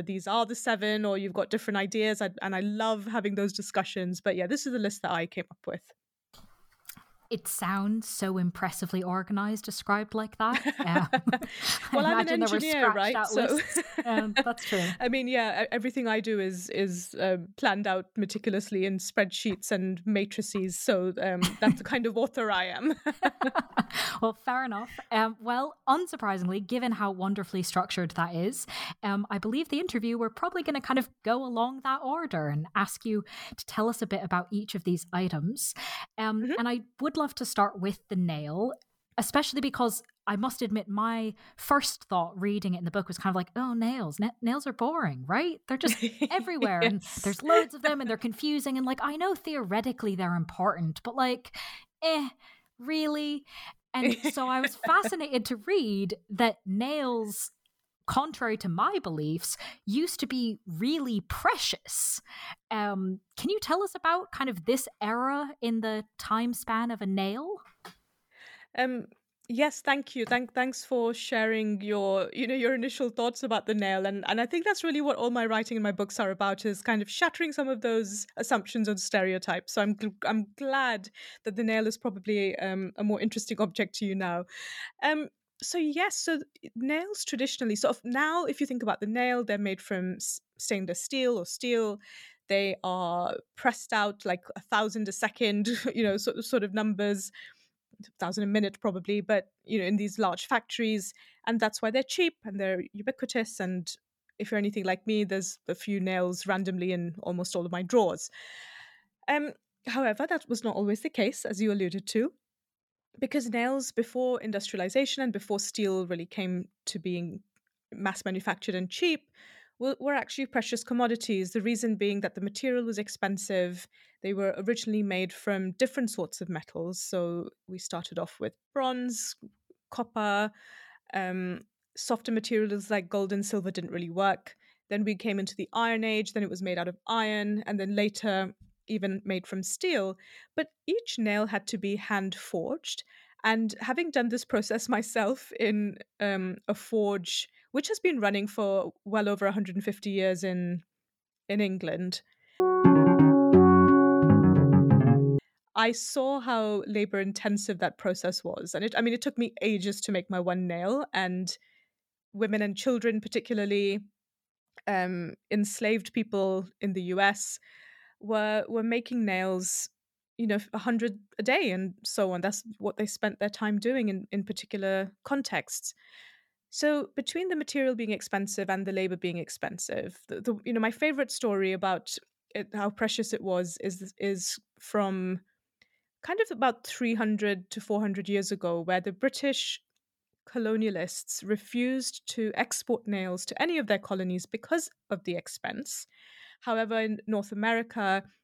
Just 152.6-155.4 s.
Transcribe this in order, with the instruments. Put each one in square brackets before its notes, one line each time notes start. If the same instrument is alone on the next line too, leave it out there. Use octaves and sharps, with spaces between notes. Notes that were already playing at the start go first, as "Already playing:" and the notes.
Already playing: [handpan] F#4
[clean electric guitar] F3 [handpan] C#4
[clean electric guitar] D#3
F3
[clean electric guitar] D#3 [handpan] C#4
[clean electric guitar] F#2 [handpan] F#4
[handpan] C#4
D#3
[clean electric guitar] G#2
F#2
[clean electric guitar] F2 [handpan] C#3
[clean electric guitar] F#2
[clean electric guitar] G#2 [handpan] C#3
[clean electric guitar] C3
A#2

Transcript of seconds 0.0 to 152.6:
these are the seven or you've got different ideas. and I love having those discussions. But yeah, this is the list that I came up with it sounds so impressively organized, described like that. Um, well, I'm an engineer, right? So um, that's true. I mean, yeah, everything I do is is um, planned out meticulously in spreadsheets and matrices. So um, that's the kind of author I am. well, fair enough. Um, well, unsurprisingly, given how wonderfully structured that is, um, I believe the interview we're probably going to kind of go along that order and ask you to tell us a bit about each of these items. Mm-hmm. And I would would love to start with the nail, especially because I must admit, my first thought reading it in the book was kind of like, oh, nails. Na- nails are boring, right? They're just everywhere yes. and there's loads of them and they're confusing. And like, I know theoretically they're important, but like, eh, really? And so I was fascinated to read that nails contrary to my beliefs, used to be really precious. Um, can you tell us about kind of this era in the time span of a nail? Um, yes, thank you. Thank, thanks for sharing your, you know, your initial thoughts about the nail, and and I think that's really what all my writing and my books are about is kind of shattering some of those assumptions and stereotypes. So I'm I'm glad that the nail is probably um, a more interesting object to you now. Um, so yes so nails traditionally sort of now if you think about the nail they're made from stainless steel or steel. They are pressed out like a thousand a second you know sort of, sort of numbers thousand a minute probably but you know in these large factories and that's why they're cheap and they're ubiquitous and if you're anything like me there's a few nails randomly in almost all of my drawers. Um however that was not always the case as you alluded to because nails before industrialization and before steel really came to being mass manufactured and cheap were, actually precious commodities. The reason being that the material was expensive. They were originally made from different sorts of metals. So we started off with bronze, copper, um, softer materials like gold and silver didn't really work. Then we came into the Iron Age, then it was made out of iron, and then later even made from steel, but each nail had to be hand forged. And having done this process myself in um, a forge, which has been running for well over 150 years in in England,